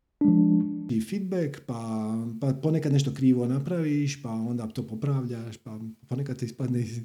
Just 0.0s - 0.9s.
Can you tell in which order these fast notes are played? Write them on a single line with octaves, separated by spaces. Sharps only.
D4 G#3 F3